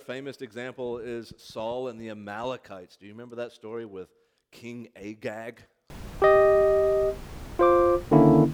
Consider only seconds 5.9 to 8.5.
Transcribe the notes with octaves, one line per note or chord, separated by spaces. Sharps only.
G4 D#5
F4 C5 D6
D3 D#3 A#3 C#4 E4